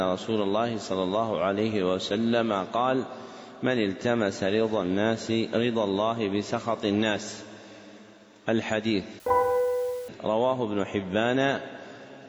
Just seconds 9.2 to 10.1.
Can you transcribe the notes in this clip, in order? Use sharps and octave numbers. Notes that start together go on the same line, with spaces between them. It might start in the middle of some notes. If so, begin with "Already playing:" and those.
B4 G5 B5